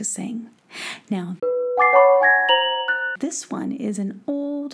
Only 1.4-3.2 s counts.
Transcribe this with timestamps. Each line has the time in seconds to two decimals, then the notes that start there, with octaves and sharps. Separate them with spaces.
1.43 B4
1.77 F#5 G#5 D6 A6 C7
1.93 C#5 F#5 A5 B5 C#6
2.20 F#5 G#5 G#6 A#6
2.49 C5 A#5 F7 F#7
2.88 F#6 A6